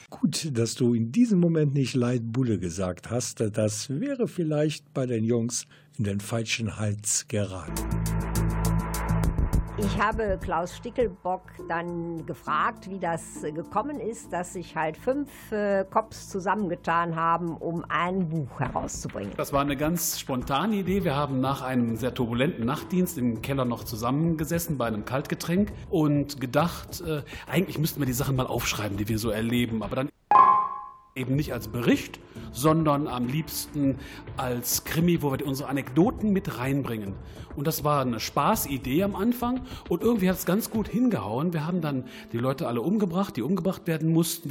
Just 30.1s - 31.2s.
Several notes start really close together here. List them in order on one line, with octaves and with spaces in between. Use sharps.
G#5 C6 C#6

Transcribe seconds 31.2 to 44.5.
eben nicht als Bericht, sondern am liebsten als Krimi, wo wir unsere Anekdoten mit reinbringen. Und das war eine Spaßidee am Anfang und irgendwie hat es ganz gut hingehauen. Wir haben dann die Leute alle umgebracht, die umgebracht werden mussten.